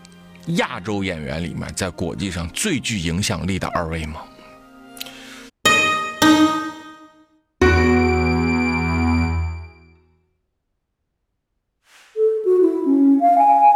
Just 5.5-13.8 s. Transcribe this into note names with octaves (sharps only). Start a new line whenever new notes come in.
D#5
D#4
E2 F#4 D7
A4
F#4
E4
C#4
F5
G#5